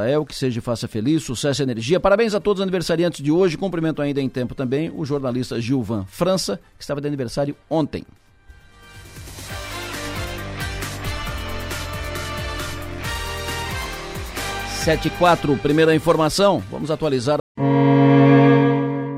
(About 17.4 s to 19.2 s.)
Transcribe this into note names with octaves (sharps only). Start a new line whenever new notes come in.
C#3 A#3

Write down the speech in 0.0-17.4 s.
a Elke, seja e faça feliz, sucesso e energia. Parabéns a todos os aniversariantes de hoje. Cumprimento ainda em tempo também o jornalista Gilvan França, que estava de aniversário ontem. Sete quatro, primeira informação. Vamos atualizar